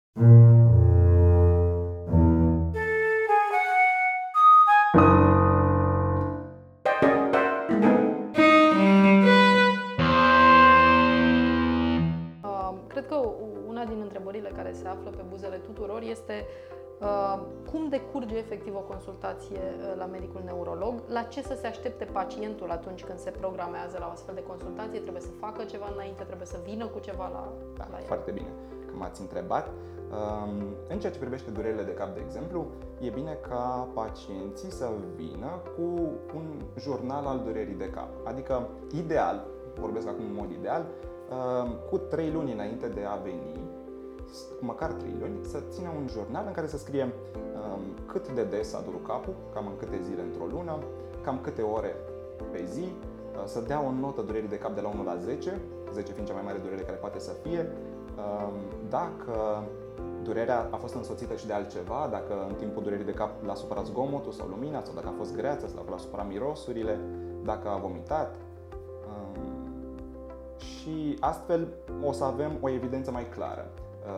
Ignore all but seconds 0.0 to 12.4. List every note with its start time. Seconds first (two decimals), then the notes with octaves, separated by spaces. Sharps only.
0.17 A#2
0.64 F2
2.06 E2
2.74 A4
3.28 G#4
3.52 F#5
4.34 D#6
4.67 G#5
4.94 F#1 D4 D#6
6.85 C5 D5 D#5 G5
7.02 C#4 F#4 G#4 A#4 D5 D#5
7.33 A#4 C5 D5 E5 F#5
7.69 G#3 A#3 E4
7.82 G#3 B3 C4 D#4 A4 G#5
8.36 D#4
8.76 G3
9.23 B4
9.99 E2 C5